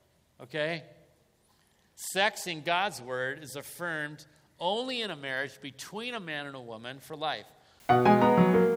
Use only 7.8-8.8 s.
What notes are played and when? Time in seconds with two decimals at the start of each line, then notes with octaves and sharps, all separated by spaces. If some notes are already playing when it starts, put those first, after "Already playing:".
7.89 B2 F#5
8.05 G#3 G#5
8.21 B3 A#5
8.37 F#3
8.54 A#3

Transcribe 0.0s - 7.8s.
Okay? Sex in God's word is affirmed only in a marriage between a man and a woman for life.